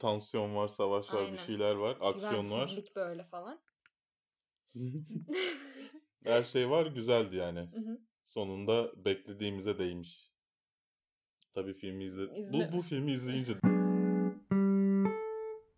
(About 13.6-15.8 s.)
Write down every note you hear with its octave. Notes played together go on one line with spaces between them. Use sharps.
F#3 G#3 B3 D4 G#4
G3
A4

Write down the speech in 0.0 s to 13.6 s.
tansiyon var, savaş var, Aynen. bir şeyler var, aksiyon var. Böyle falan. Her şey var, güzeldi yani. Hı hı. Sonunda beklediğimize değmiş. Tabii filmi izle... İzle- Bu, bu filmi izleyince